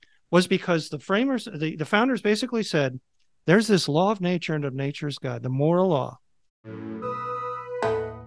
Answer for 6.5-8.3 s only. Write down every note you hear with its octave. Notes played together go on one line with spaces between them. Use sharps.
F#2 A2
B1 B4 D#6 E6
D#2 A2 A3 A#3 D#5 F#5